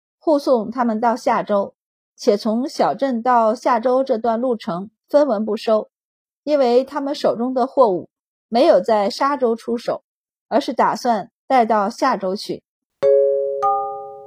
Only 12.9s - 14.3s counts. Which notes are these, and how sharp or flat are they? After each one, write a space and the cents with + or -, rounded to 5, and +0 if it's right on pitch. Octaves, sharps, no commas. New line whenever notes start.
G#4 +0 C#5 +0
G5 +20 D#6 -40